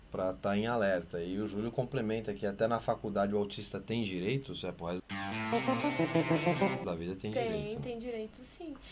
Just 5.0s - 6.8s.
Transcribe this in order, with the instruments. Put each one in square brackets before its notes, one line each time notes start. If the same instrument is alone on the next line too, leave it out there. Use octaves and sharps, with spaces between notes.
[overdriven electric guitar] G2
A2
[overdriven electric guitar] C3 [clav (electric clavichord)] A#3
[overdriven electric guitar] A#2 [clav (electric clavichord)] C4
[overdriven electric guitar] C3 [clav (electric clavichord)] D4
[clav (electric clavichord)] E3
[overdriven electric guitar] C3 [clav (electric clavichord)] E3
[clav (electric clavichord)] E3
[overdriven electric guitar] D3
[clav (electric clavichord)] F3
[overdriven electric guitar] C3
[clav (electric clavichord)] G3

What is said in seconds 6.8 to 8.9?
da vida tem, Tem, direitos. né? tem direito sim.